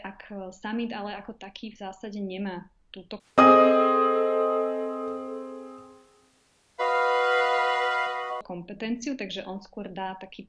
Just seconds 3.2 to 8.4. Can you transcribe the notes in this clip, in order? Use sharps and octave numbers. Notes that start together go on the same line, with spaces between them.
C4 G#4 A4 D#5 D#6
F#4 B4 D#5 F5 B5